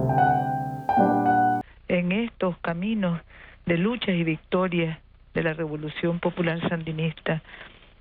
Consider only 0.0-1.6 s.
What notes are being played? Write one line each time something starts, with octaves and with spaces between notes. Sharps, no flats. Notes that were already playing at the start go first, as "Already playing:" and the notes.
Already playing: D2 C3 G3
G5
F#5
G5
G5
A#2 G3 D4 F#5
F#5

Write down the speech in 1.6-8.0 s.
en estos caminos de luchas y victorias de la revolución popular sandinista